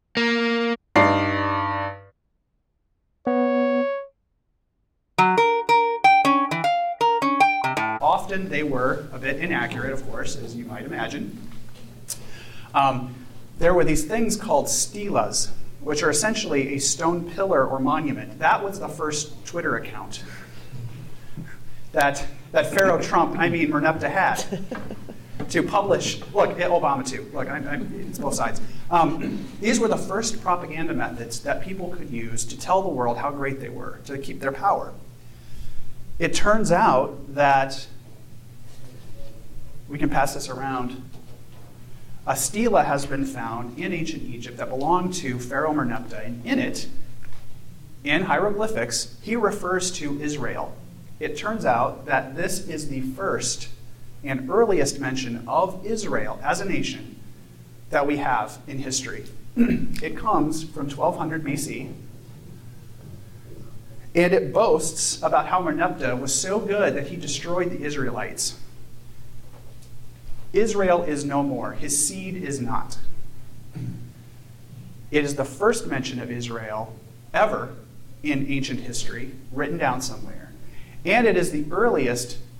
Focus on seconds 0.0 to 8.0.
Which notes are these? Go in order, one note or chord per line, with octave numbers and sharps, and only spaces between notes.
A#3
G2 D#4 D5 C7
B3 C#5
F#3
A#4
A#4
G5
C#4
E3
F5
A#4
C#4
G5
C3
A2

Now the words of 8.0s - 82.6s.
Often they were a bit inaccurate, of course, as you might imagine. Um, there were these things called stelas, which are essentially a stone pillar or monument. That was the first Twitter account that, that Pharaoh Trump, I mean Merneptah, had to publish. Look, Obama too. Look, I, I, it's both sides. Um, these were the first propaganda methods that people could use to tell the world how great they were, to keep their power. It turns out that we can pass this around. A stela has been found in ancient Egypt that belonged to Pharaoh Merneptah, and in it, in hieroglyphics, he refers to Israel. It turns out that this is the first and earliest mention of Israel as a nation that we have in history. it comes from 1200 BC, and it boasts about how Merneptah was so good that he destroyed the Israelites. Israel is no more, his seed is not. It is the first mention of Israel ever in ancient history, written down somewhere. And it is the earliest